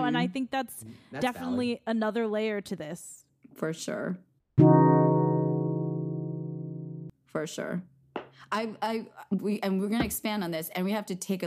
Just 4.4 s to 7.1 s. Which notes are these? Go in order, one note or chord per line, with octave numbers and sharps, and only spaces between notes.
C#3 E3 D#4 F#4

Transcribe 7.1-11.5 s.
For sure. I, I, we, and we're gonna expand on this, and we have to take a